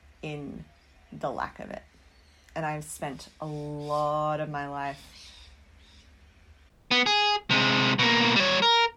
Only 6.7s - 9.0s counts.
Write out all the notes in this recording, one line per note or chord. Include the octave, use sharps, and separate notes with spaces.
B3
G#4
C3 G#3
B2 A#3
G3 C#5
A#4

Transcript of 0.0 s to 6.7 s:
in the lack of it. And I've spent a lot of my life